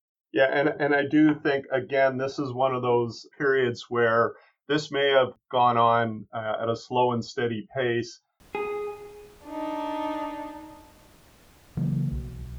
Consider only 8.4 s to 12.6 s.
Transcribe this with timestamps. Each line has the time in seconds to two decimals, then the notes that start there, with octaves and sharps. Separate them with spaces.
8.55 G#4
9.45 D4 D#4
11.77 C#3 E3 F#3 A#3
12.11 B1